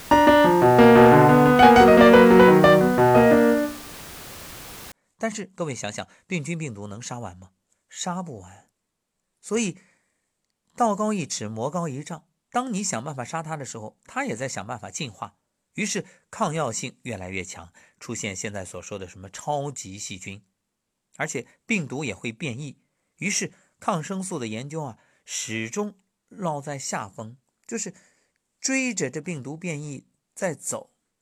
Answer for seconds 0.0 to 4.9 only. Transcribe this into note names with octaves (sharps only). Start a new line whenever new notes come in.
D4 A#5
D4
F3
B2
A#3
B2
D3
B3
B3
F#5
A#3 G#5
F#5
F#3
D#5
A#3 D5
F#3 B4
F#3
B4
D#3
F#3 D5
B3
B2
A#3 D#5
D4